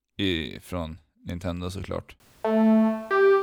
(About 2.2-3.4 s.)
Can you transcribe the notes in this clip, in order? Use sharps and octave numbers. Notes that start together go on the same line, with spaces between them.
A3
G4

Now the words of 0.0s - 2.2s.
I, från Nintendo såklart.